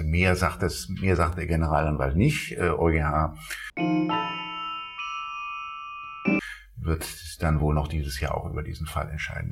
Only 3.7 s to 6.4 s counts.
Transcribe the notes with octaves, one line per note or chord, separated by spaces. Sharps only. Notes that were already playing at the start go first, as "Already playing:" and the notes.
D#3 F3 F4 C#7 D#7 F#7
A5 B5 E6 A6 F7
D6 D#7 F#7
D#2 G3 D7 E7